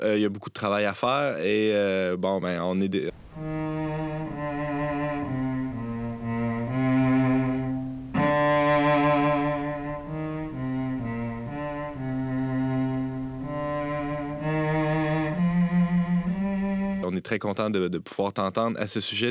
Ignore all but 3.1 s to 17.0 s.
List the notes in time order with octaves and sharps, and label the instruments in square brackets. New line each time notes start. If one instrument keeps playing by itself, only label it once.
[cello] D#3
D3
C3
A#2
A#2
C3
D3
D#3
C3
A#2
D3
C3
D3
D#3
F3
G3